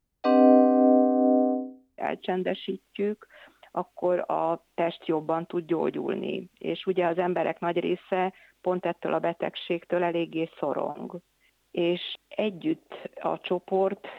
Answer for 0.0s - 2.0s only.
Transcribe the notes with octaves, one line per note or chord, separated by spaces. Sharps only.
C4 D4 G4 B4 D#5 F#5